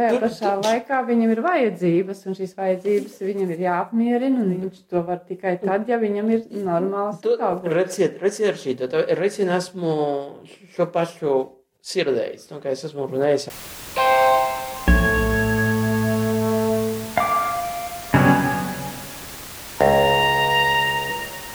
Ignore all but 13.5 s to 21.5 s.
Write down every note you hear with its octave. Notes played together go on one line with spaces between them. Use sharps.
C5 E5 G5
A#1 A2 A3 C#5
F5 D6
C#3 F#3 G3 B3 C#4
C#2 A#5